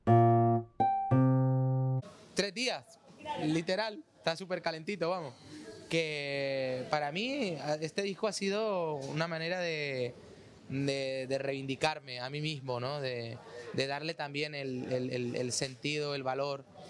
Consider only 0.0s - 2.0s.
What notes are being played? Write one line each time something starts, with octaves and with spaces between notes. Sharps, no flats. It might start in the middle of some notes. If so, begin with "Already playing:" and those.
A#2
G5
C3